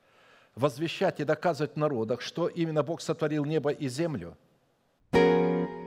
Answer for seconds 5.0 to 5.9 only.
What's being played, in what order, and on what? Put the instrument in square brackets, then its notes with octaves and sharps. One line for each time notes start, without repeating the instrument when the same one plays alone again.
[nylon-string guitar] F3 B3 C#4 F#4 G#4 A#4